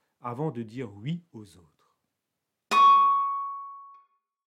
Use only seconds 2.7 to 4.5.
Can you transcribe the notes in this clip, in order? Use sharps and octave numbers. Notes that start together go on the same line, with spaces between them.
C#6 D#6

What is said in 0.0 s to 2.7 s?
avant de dire oui aux autres.